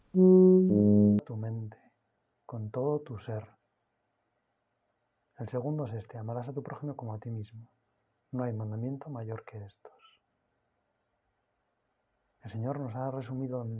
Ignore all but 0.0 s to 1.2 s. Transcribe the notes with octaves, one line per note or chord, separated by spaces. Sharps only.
F#3
G#2